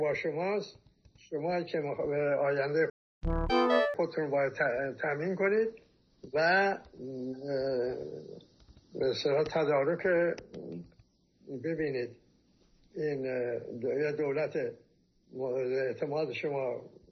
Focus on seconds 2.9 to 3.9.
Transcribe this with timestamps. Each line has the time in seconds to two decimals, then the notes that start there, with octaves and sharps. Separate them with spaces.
3.23 D1 E3
3.50 B3 F4 A4 G5
3.70 D5 E5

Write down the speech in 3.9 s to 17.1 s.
خودتون باید تامین کنید و به تدارک ببینید این دولت اعتماد شما